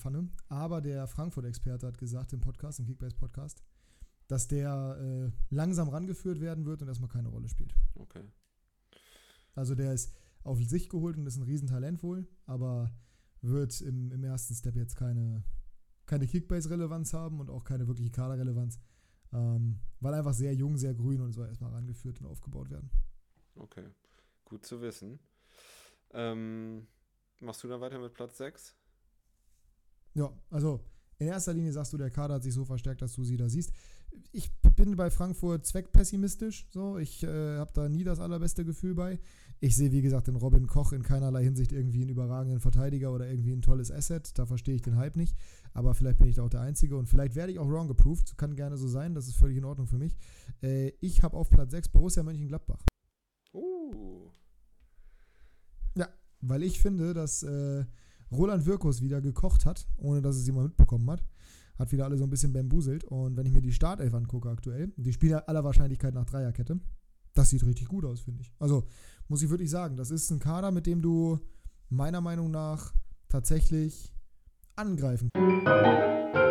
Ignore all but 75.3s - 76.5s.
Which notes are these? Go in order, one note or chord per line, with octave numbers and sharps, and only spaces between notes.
F#3 G3
D7
A1 A2 D#4 C5 D#6 F#6
A#3 G5 A5 A#6
D#4 G#4
D#2 A4 C5 F6 D7